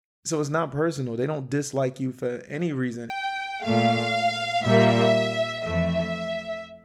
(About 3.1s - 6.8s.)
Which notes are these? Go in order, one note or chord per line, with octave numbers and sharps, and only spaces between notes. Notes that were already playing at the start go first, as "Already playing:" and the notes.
Already playing: G5
A#2 A3 F5
A#2 G3 A#3 E5
F2 E3 A3 E5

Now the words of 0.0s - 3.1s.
So it's not personal. They don't dislike you for any reason.